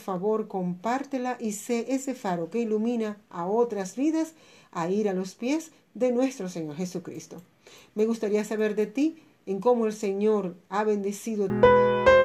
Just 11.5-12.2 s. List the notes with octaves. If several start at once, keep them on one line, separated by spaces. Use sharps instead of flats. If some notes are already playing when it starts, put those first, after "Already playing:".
Already playing: B2 G#3
B4
C5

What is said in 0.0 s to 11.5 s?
favor, compártela y sé ese faro que ilumina a otras vidas a ir a los pies de nuestro Señor Jesucristo. Me gustaría saber de ti en cómo el Señor ha bendecido